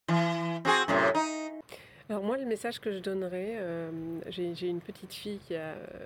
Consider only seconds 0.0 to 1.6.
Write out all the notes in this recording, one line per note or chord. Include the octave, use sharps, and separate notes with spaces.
E3
C4 F#4 G#4
F#2 A2 C3
D#4